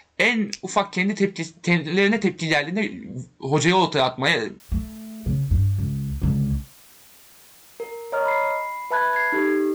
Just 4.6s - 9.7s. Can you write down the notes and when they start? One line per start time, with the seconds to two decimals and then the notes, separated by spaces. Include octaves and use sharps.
4.72 A3
5.26 C#3
5.51 G2
5.78 C#2
6.22 C#2 D3
7.80 A#4
8.12 C#5 D#5 A#5 F6
8.26 B5 C7
8.91 B4 E5 A5 B5 F#6 G#6
9.13 G#6 C7
9.32 D#4 G4 A4